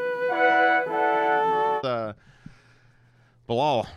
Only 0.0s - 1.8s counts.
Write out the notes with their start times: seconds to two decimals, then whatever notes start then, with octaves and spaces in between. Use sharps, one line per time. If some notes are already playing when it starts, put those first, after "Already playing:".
Already playing: B4
0.29 E4 D5 F#5
0.90 E4 A4 D5 F#5
1.51 F#4 D5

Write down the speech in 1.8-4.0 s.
Uh, Bilal,